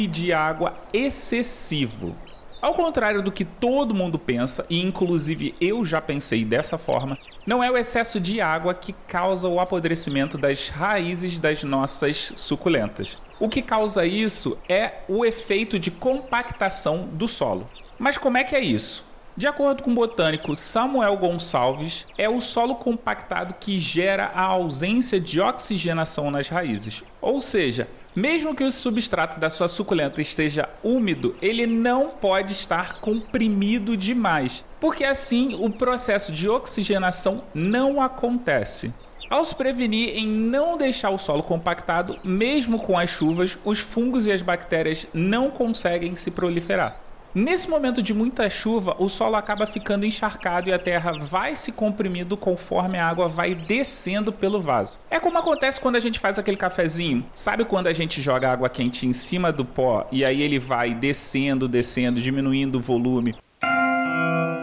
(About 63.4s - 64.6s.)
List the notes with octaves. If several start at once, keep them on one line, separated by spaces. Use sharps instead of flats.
C4 F5
E3